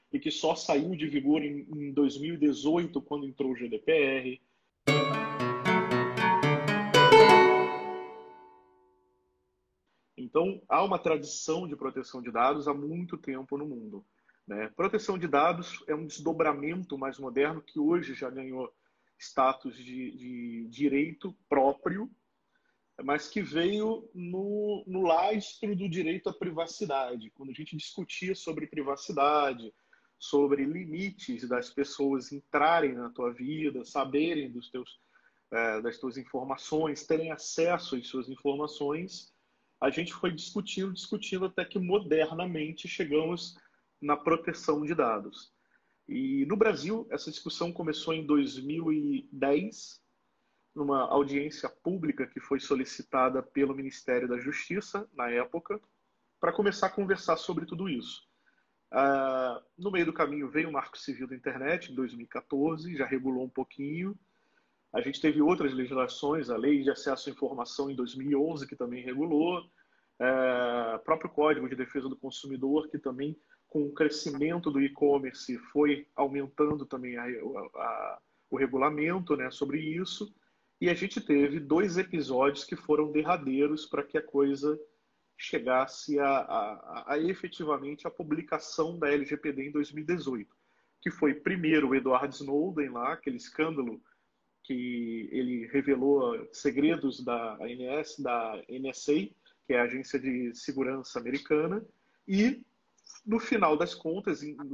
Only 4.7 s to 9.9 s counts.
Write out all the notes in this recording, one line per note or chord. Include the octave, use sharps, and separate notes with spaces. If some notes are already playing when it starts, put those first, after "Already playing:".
D3 C#5
A3
B2
F#3 A3
B2
F#3 A3
D3
G#3
D3 B4
A4
G#3
F#4